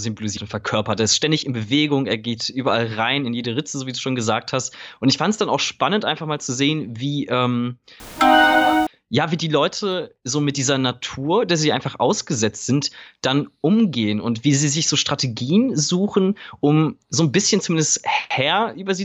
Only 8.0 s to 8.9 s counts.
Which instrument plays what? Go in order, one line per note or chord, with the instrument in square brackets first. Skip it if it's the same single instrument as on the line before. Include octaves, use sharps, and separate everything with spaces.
[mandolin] C4 [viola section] D#4 F#5